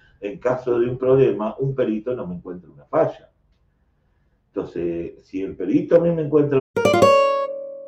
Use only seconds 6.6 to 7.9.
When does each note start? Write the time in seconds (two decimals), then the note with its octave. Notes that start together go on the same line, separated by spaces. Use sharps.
6.76 A#4
6.85 D5
6.93 F4
7.02 C#5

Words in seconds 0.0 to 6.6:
en caso de un problema, un perito no me encuentre una falla. Entonces, si el perito a mí me encuentra